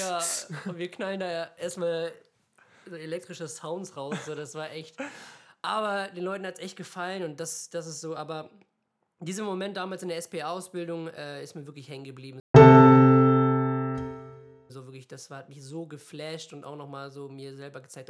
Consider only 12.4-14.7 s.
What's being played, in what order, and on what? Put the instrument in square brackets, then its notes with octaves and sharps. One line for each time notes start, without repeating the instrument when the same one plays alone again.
[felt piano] C3 A4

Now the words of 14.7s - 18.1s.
So wirklich, das war, hat mich so geflasht und auch nochmal so mir selber gezeigt,